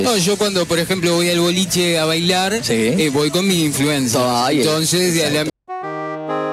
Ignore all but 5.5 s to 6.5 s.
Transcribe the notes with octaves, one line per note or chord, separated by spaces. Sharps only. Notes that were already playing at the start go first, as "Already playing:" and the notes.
F#4
D#3 G4
C4 G#4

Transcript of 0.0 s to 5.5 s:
No, yo cuando, por ejemplo, voy al boliche a bailar, Sí. eh, voy con mi influencer. Ay, Entonces, a la exacto.